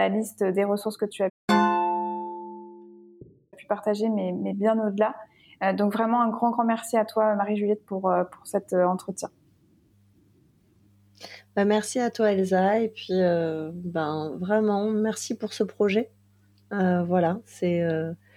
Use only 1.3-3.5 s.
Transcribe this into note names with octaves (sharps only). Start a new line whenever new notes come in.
G#3 F4 C5 A5 F#6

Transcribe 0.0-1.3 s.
la liste des ressources que tu as